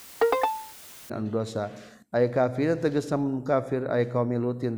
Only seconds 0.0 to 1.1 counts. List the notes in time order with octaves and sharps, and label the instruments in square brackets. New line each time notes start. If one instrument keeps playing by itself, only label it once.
[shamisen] A#4
C5
A5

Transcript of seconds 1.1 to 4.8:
an dosa. Ay kafir tegasna kafir ay kaum lutin